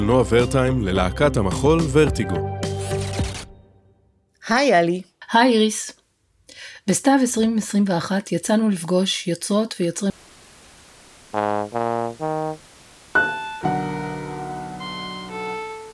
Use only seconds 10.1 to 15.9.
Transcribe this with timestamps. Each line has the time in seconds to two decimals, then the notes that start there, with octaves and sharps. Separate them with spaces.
11.34 G#2
11.73 A#2
12.21 D#3
13.15 A5 F#6
13.63 B1 D3 A#4 F#5
14.80 C6
15.31 A4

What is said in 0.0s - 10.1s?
נועה ורטהיים ללהקת המחול ורטיגו. היי אלי. היי איריס. בסתיו 2021 יצאנו לפגוש יוצרות ויוצרי